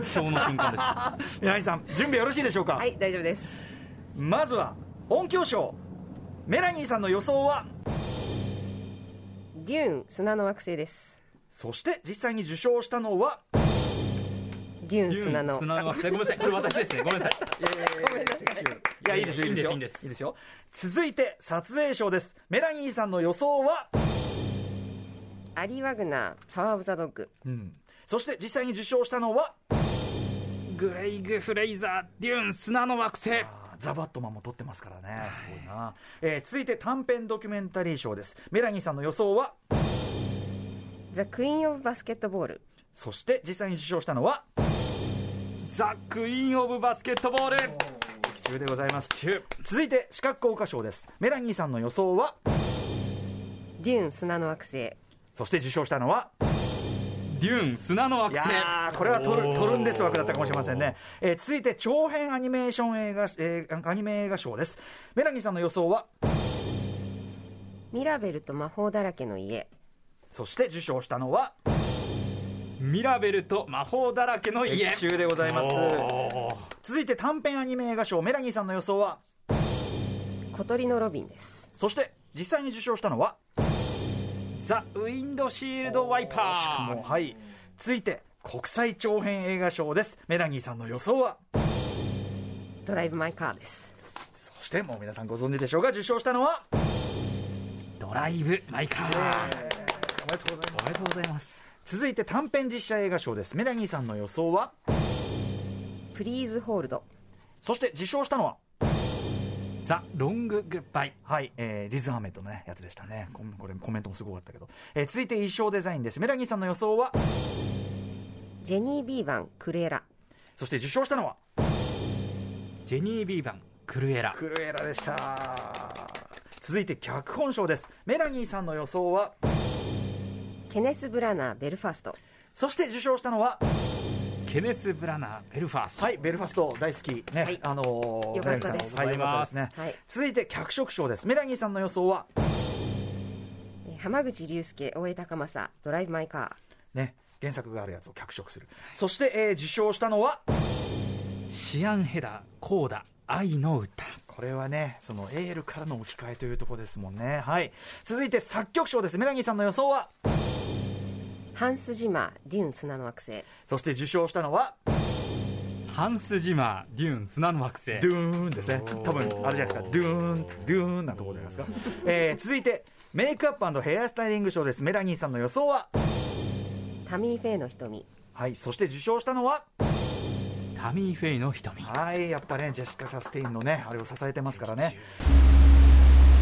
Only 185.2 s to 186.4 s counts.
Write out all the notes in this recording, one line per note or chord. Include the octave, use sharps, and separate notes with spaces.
C2 C#4